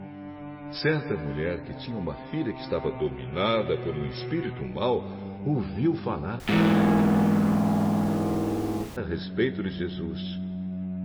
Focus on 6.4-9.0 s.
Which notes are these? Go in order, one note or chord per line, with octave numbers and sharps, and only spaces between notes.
G#2 E3